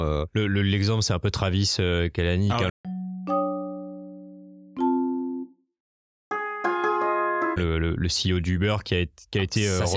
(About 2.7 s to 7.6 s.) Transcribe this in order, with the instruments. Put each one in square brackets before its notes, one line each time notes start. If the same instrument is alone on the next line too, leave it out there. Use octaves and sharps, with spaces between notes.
[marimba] F#3
D4 C#5 G5 D#6
C4 F4 A5
[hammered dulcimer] G#4
F4 G#5
G#4
D#5
E4